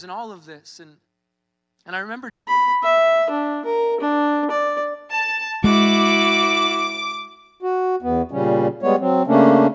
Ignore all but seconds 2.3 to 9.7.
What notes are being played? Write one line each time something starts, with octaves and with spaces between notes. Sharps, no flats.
B5
E5
D4
A#4
D4
D5
A5
G#3 E4 F#4 D6
F#4
E2 B3
A#2 C#3 G3 C#4
G3 G#3 B3 C#5
F#3 C4
C#3 A3 A#3 C#4 D4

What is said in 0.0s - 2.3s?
and all of this. And, and I remember